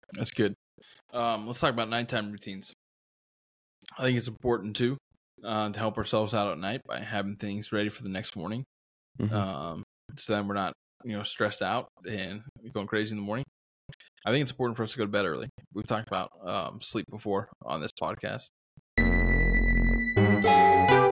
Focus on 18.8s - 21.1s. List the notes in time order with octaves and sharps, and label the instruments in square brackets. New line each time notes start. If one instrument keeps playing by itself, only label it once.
[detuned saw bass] F1 [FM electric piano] A#3 [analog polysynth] B6
[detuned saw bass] G#2 [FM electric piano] G3 G4
[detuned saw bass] F#2 [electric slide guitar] A4 F5 G#5
[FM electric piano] C3 [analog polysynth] G4 B4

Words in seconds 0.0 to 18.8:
that's good. Um, let's talk about nighttime routines. I think it's important too uh, to help ourselves out at night by having things ready for the next morning. Mhm. Um, so then we're not, you know, stressed out and going crazy in the morning. I think it's important for us to go to bed early. We've talked about um, sleep before on this podcast.